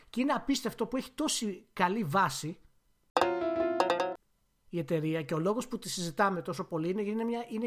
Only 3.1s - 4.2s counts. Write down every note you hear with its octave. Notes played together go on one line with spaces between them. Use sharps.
F3
F#3 F4
E4
E4
F4
F#3
F3
F#3